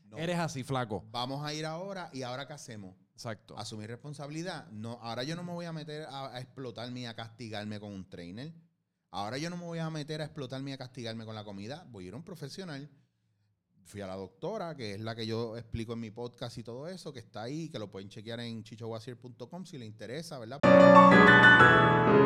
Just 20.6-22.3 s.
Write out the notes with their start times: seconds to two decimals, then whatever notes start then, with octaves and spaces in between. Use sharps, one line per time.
20.63 B2 F#3 C#4 D5
20.80 D5
20.95 A5 C#6
21.11 B2 G#3 D4 G#6 B6
21.27 F#6 A6
21.43 F#6 A6
21.59 E2 B2 A3 E6 G#6
22.07 C#3 G#3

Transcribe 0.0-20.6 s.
Eres así, flaco. Vamos a ir ahora y ahora qué hacemos. Exacto. Asumir responsabilidad. No, ahora yo no me voy a meter a, a explotarme y a castigarme con un trainer. Ahora yo no me voy a meter a explotarme y a castigarme con la comida. Voy a ir a un profesional fui a la doctora, que es la que yo explico en mi podcast y todo eso, que está ahí, que lo pueden chequear en chichowasier.com si le interesa, ¿verdad?